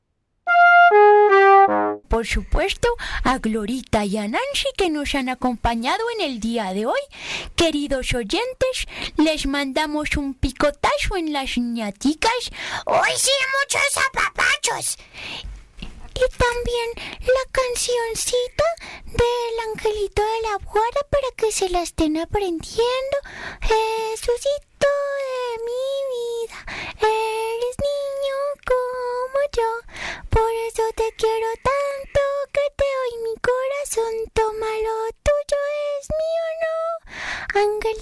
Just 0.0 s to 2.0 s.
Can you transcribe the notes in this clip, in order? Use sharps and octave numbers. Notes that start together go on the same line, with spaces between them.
F5
G#4
G4
G#2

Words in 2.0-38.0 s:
por supuesto, a Glorita y a Nancy que nos han acompañado en el día de hoy. Queridos oyentes, les mandamos un picotazo en las ñaticas Hoy sí, muchos apapachos. y también la cancioncita del angelito de la guarda para que se la estén aprendiendo. Jesucito mi vida, eres niño como yo, por eso te quiero tanto que te doy mi corazón, toma lo tuyo es mío, no. Ángel